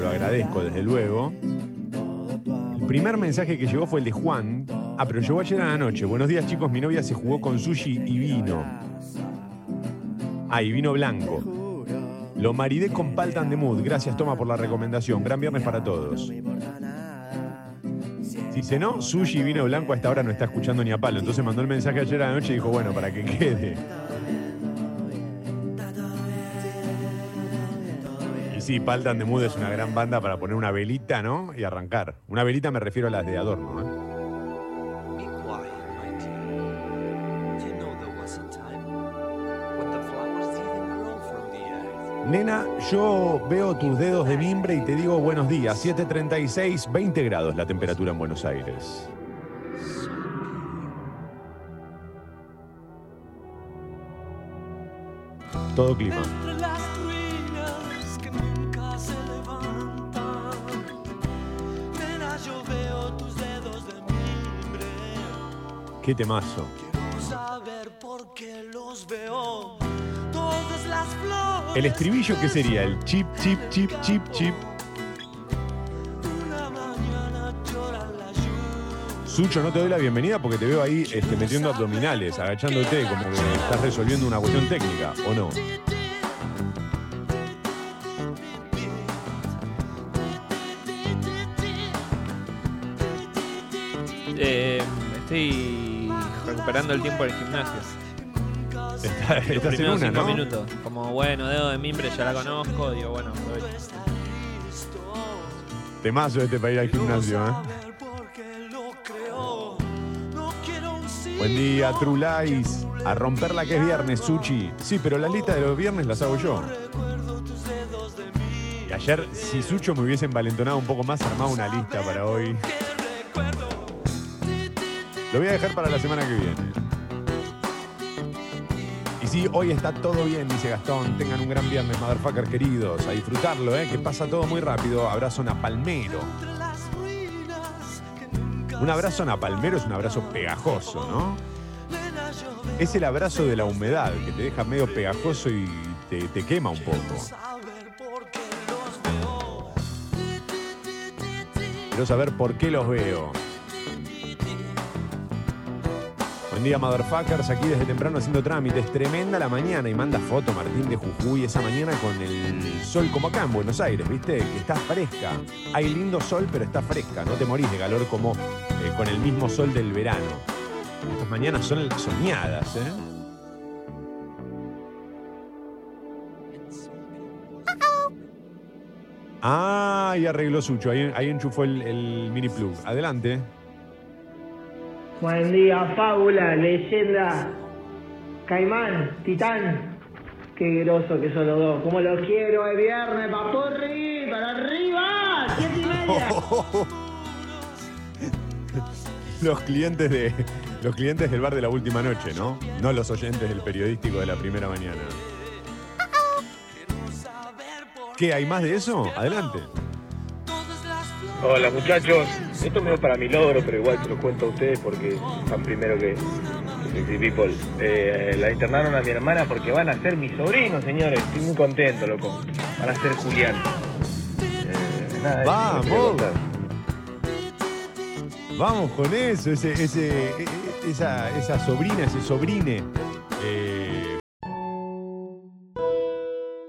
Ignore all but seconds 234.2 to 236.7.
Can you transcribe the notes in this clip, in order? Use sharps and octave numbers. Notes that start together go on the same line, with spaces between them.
F#3 A5
E4 B4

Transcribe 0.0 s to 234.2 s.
lo agradezco desde luego. El primer mensaje que llegó fue el de Juan. Ah, pero llegó ayer a la noche. Buenos días chicos, mi novia se jugó con sushi y vino. Ah, y vino blanco. Lo maridé con paltan de mood. Gracias Toma por la recomendación. Gran viernes para todos. Si cenó sushi y vino blanco a esta hora no está escuchando ni a palo. Entonces mandó el mensaje ayer a la noche y dijo, bueno, para que quede. Sí, Paltan de Mood es una gran banda para poner una velita, ¿no? Y arrancar. Una velita me refiero a las de adorno, ¿eh? Nena, yo veo tus dedos de mimbre y te digo buenos días. 7.36, 20 grados la temperatura en Buenos Aires. Todo clima. Qué temazo. Quiero saber por qué los veo. Todas las flores. El estribillo, ¿qué sería? El chip, chip, chip, chip, chip. Una mañana lloran la lluvia. Sucho, no te doy la bienvenida porque te veo ahí este, metiendo abdominales, agachándote, como que estás resolviendo una cuestión técnica, ¿o no? Eh, estoy recuperando el tiempo del gimnasio. Está- Los estás en primeros una, cinco ¿no? minutos. Como bueno, dedo de mimbre ya la conozco. Digo, bueno, aprovecho. Temazo este para ir al gimnasio, ¿eh? Buen día, True Lies. A romper la que es viernes, Sushi. Sí, pero las listas de los viernes las hago yo. recuerdo tus dedos de mí. Y ayer, si Sucho me hubiese envalentonado un poco más, armaba una lista para hoy. Lo voy a dejar para la semana que viene. Y sí, hoy está todo bien, dice Gastón. Tengan un gran viernes, motherfucker queridos. A disfrutarlo, ¿eh? Que pasa todo muy rápido. Abrazo que nunca Un abrazo Napalmero es un abrazo pegajoso, ¿no? Es el abrazo de la humedad, que te deja medio pegajoso y te, te quema un poco. Quiero saber por qué los veo. Buen día, motherfuckers. Aquí desde temprano haciendo trámites. Tremenda la mañana. Y manda foto Martín de Jujuy esa mañana con el sol como acá en Buenos Aires, ¿viste? Que está fresca. Hay lindo sol, pero está fresca. No te morís de calor como eh, con el mismo sol del verano. Estas mañanas son soñadas, ¿eh? Ah, y arregló Sucho. Ahí, ahí enchufó el, el mini plug. Adelante. Buen día, fábula, leyenda, caimán, titán. Qué groso que son los dos. Como los quiero, es viernes, papurri, para arriba, siete y media. Los clientes de los clientes del bar de la última noche, ¿no? No los oyentes del periodístico de la primera mañana. ¿Qué? ¿Hay más de eso? Adelante. Hola muchachos, esto me va para mi logro, pero igual se lo cuento a ustedes porque están primero que, People. Eh, la internaron a mi hermana porque van a ser mis sobrinos, señores. Estoy muy contento, loco. Van a ser Julián. Eh, nada, Vamos. Vamos con eso, ese, ese, e- e- esa, esa sobrina, ese sobrine. Eh,